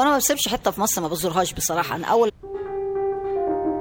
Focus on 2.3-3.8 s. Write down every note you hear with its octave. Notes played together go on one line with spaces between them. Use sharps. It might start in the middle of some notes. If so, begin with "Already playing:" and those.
G4
G#4
G4
G4
G4
G4
F4
D#4
D#4